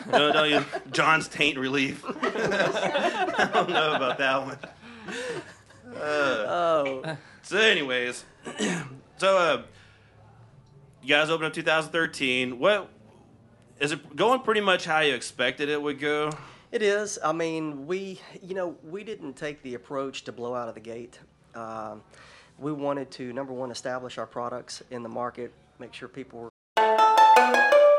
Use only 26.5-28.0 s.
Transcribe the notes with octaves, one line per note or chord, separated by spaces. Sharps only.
A3
A4
A5
B3
G#5
D5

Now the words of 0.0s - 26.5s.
No, no, you, John's taint relief. I don't know about that one. Uh, Oh. So, anyways, So, uh, you guys opened up 2013. What is it going? Pretty much how you expected it would go. It is. I mean, we, you know, we didn't take the approach to blow out of the gate. Um, we wanted to, number one, establish our products in the market, make sure people were